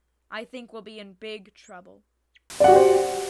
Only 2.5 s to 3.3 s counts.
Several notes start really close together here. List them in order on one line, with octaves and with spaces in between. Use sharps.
D5 F#5 F#4 G4 C5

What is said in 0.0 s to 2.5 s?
I think we'll be in big trouble.